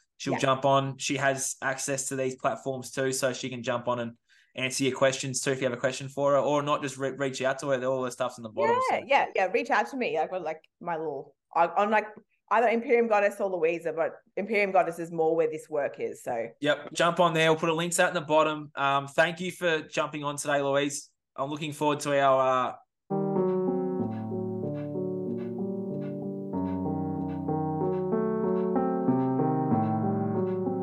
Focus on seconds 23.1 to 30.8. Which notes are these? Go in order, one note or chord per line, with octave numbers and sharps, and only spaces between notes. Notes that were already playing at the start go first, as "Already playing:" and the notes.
Already playing: D#3 G3
F#3
C4
A2
F#3
D3
F#3
A#2
G3
D3
G3
F#2
D#3
F#2
D#3
F#3
A3
F#3
C4
C3
D#3
A2
G3
F#3
C4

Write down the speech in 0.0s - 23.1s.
She'll Yeah. jump on. She has access to these platforms too, so she can jump on and answer your questions too if you have a question for her, or not just re- reach out to her. All the stuff's in the bottom. Yeah, so. yeah, yeah. Reach out to me. I've got like my little, I, I'm like either Imperium Goddess or Luiza, but Imperium Goddess is more where this work is. So Yep, jump on there. We'll put a links out in the bottom. Um, thank you for jumping on today, Louise. I'm looking forward to our uh,